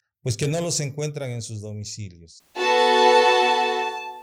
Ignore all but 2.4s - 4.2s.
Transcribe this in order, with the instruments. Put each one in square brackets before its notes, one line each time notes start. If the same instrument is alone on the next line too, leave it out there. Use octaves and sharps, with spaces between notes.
[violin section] B3 F#4 A4 A5